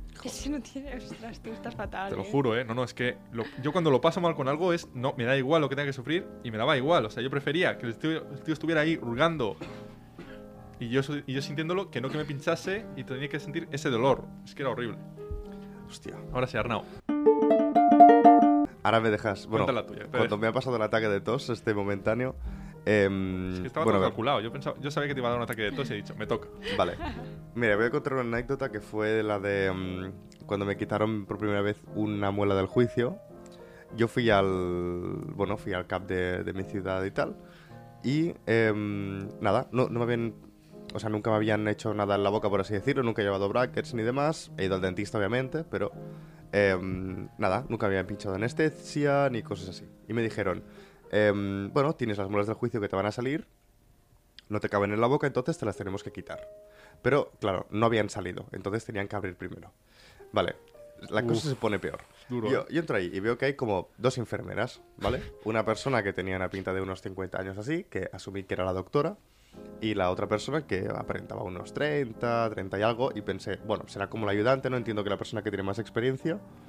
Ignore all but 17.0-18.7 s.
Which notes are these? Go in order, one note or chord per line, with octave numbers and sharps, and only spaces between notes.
D4
A4
D4
E5
D4
D4 F5
D4
F5
A#4
D4 F5
D4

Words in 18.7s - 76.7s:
Ahora me dejas. Bueno, Cuenta la tuya, cuando me ha pasado el ataque de tos, este momentáneo. em, Es que estaba bueno, todo calculado. Yo, pensaba, yo sabía que te iba a dar un ataque de tos y he dicho, me toca. Vale. Mira, voy a contar una anécdota que fue la de mm, cuando me quitaron por primera vez una muela del juicio. Yo fui al. Bueno, fui al CAP de, mi ciudad y tal. Y em, nada, no, no me habían. O sea, nunca me habían hecho nada en la boca, por así decirlo. Nunca he llevado brackets ni demás. He ido al dentista, obviamente, pero. em, nada, nunca me habían pinchado anestesia ni cosas así. Y me dijeron: em, Bueno, tienes las muelas del juicio que te van a salir no te caben en la boca, entonces te las tenemos que quitar. Pero, claro, no habían salido, entonces tenían que abrir primero. Vale, la cosa se pone peor. duro, yo, eh. yo entro ahí y veo que hay como dos enfermeras, ¿vale? Una persona que tenía una pinta de unos 50 años así, que asumí que era la doctora, y la otra persona que aparentaba unos 30, 30 y algo, y pensé, bueno, será como la ayudante, no entiendo que la persona que tiene más experiencia,